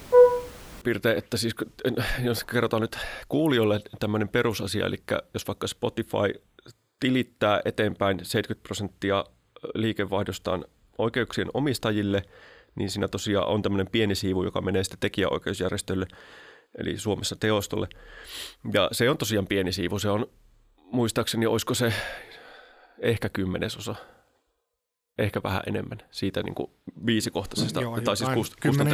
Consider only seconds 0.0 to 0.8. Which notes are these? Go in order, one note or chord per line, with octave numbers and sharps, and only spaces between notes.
B4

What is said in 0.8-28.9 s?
piirtein, että siis jos kerrotaan nyt kuulijoille tämmöinen perusasia, eli jos vaikka Spotify tilittää eteenpäin 70 prosenttia liikevaihdostaan oikeuksien omistajille, niin siinä tosiaan on tämmöinen pieni siivu, joka menee sitten tekijäoikeusjärjestölle, eli Suomessa teostolle. Ja se on tosiaan pieni siivu, se on muistaakseni, olisiko se ehkä kymmenesosa ehkä vähän enemmän siitä niin kuin viisikohtaisesta. Joo, tai siis kust, 10